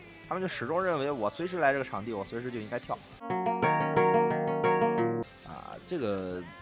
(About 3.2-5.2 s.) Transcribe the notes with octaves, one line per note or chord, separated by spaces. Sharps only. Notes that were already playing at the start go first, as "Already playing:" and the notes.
Already playing: A#3 C#4
F#3
A#3
D#3 A#4 C#5
C#4
F#3 A#4 C#5
A#3
D#3
C#4
F#3 A#4 C#5
A#3
A#2